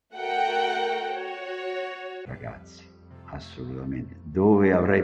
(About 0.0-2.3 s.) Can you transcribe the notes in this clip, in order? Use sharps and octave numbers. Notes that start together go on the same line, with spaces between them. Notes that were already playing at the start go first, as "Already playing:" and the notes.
A3 F#4 A#4 F#5 G5
F#4 C#5